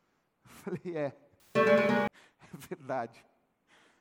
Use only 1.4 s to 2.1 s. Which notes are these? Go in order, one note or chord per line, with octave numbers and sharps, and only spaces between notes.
G3 A3
G#3
G#3
G#3 A#3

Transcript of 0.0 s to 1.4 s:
Eu falei, é,